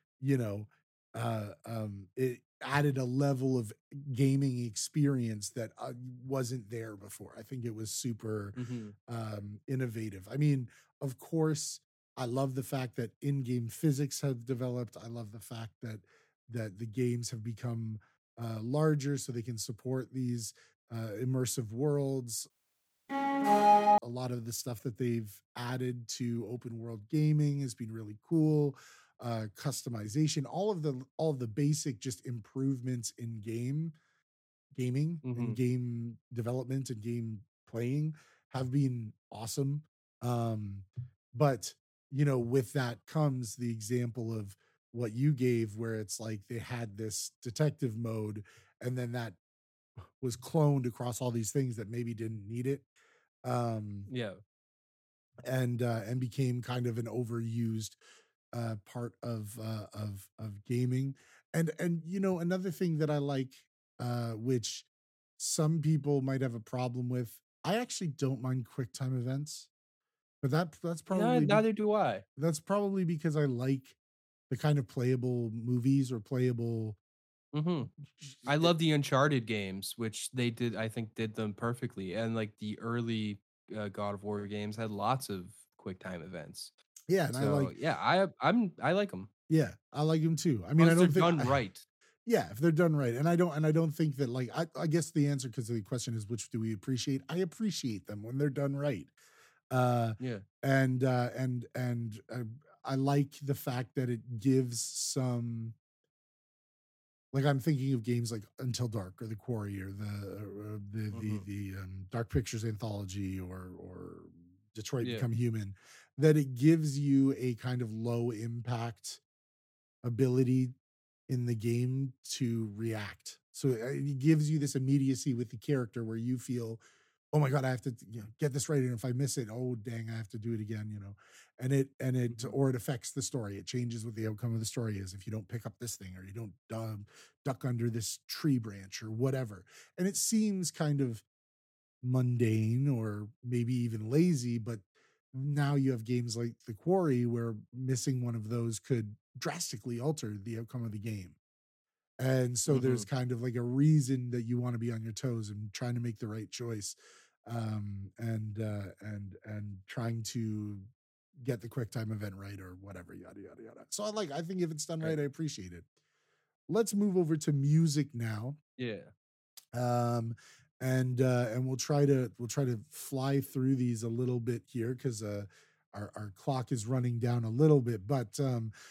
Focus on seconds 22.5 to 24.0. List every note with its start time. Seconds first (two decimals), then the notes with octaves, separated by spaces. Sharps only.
23.11 C#4
23.45 G#3 D#5 G#5